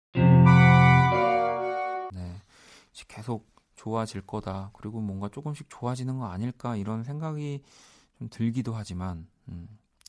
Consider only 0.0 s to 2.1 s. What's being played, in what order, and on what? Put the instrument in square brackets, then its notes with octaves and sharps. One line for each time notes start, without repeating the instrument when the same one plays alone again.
[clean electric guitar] F2 C3 F3
[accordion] F#5 B5 D6
[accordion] A#3 F#4 F5 [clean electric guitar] D5
[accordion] F#4